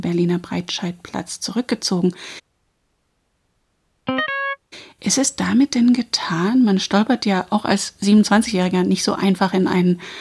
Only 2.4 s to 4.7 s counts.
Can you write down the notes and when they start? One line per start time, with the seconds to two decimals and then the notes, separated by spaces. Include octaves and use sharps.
4.09 C4
4.18 D#5
4.28 C#5